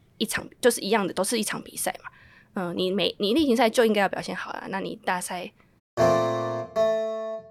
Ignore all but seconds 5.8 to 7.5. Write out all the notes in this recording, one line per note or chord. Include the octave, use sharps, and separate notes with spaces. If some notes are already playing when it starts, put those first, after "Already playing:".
A#2 A3 A#3 C4
A3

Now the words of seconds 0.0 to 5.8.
一场就是一样的，都是一场比赛嘛。嗯，你每你例行赛就应该要表现好啊，那你大赛